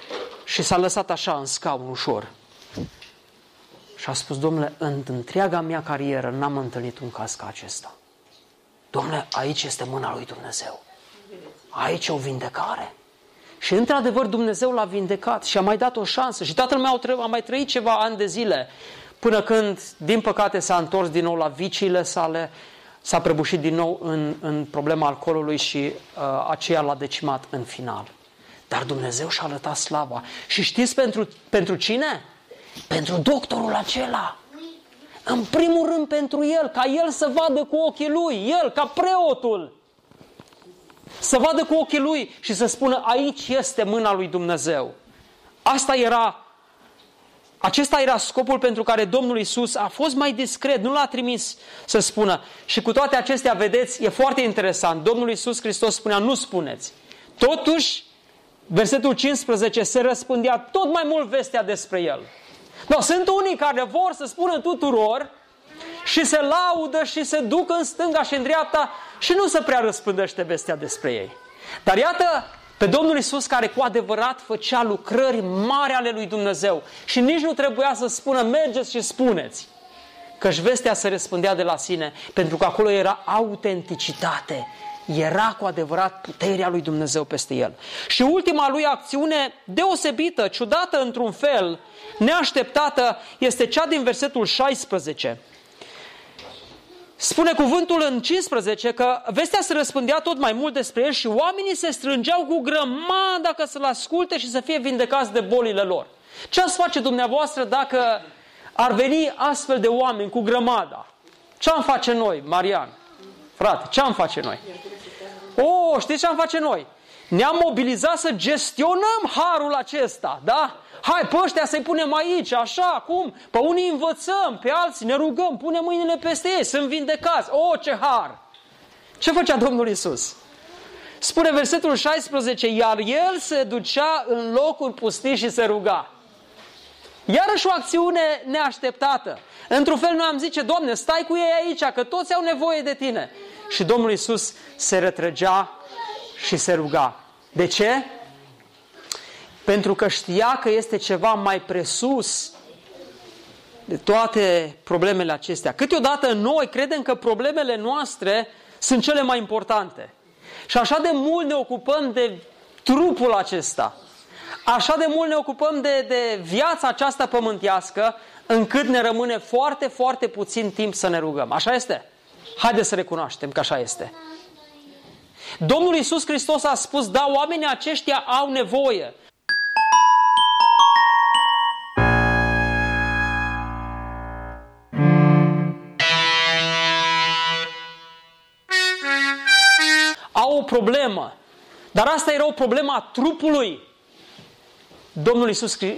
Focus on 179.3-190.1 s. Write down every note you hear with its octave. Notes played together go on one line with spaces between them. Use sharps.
G#6
A5
B5
G7
A#5
C#6
A#6
F#7
A#1 G#5
D3 F3
B4 E5
F#4
C#4
G5
D#4